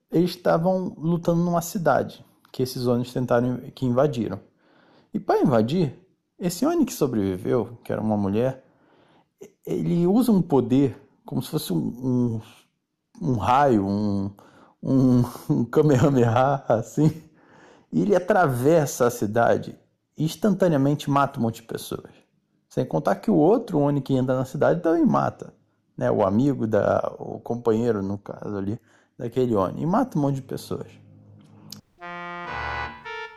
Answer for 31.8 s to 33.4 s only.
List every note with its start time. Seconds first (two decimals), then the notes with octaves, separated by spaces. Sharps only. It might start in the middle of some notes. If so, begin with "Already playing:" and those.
32.00 F3
32.45 D2 A#2 B4
33.05 A4 A#4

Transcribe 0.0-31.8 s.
eles estavam lutando numa cidade que esses Onis tentaram que invadiram. E para invadir, esse Oni que sobreviveu, que era uma mulher, ele usa um poder como se fosse um, um, um raio, um, um, um Kamehameha, assim, e ele atravessa a cidade e instantaneamente mata um monte de pessoas. Sem contar que o outro Oni que anda na cidade também mata, né? O amigo, da, o companheiro, no caso ali, daquele Oni, e mata um monte de pessoas